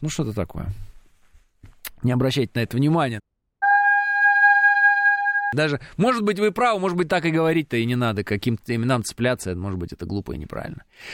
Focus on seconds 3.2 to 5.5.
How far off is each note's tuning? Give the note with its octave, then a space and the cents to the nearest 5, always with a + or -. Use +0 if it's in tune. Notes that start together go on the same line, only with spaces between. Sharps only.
G#5 -35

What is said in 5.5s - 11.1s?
Даже, может быть, вы правы, может быть, так и говорить-то и не надо каким-то именам цепляться. Может быть, это глупо и неправильно.